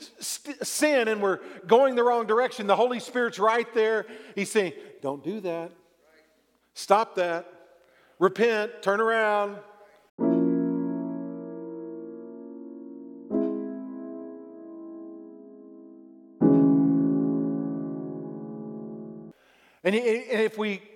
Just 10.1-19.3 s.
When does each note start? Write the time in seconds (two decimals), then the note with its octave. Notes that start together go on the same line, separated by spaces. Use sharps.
10.18 F3 A#3 C#4 E4
13.30 G#3 C4 E4
16.40 D2 C#3 E3 G#3 C#4